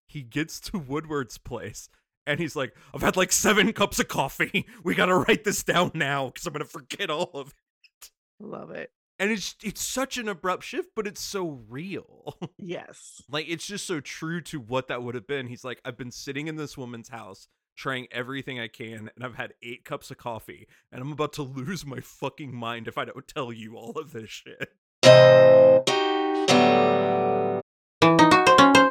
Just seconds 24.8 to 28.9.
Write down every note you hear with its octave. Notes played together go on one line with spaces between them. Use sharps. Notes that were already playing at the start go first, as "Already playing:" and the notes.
A2 C3 E3 C5 D#5
D#4 F#4 G4
A2 D3 F#3 G3 A3 B3
E3
D#4
F#4
C5
C#4
C5